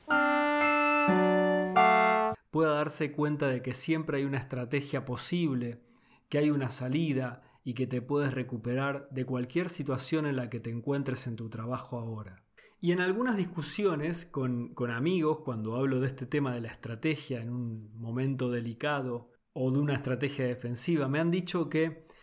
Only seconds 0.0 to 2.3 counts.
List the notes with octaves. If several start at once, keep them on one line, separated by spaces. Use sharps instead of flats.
C4 D4 F6
E6 C7
F#3 D5
A3 F5 F#5 D6 F6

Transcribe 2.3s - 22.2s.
pueda darse cuenta de que siempre hay una estrategia posible, que hay una salida y que te puedes recuperar de cualquier situación en la que te encuentres en tu trabajo ahora. Y en algunas discusiones con, amigos, cuando hablo de este tema de la estrategia en un momento delicado o de una estrategia defensiva, me han dicho que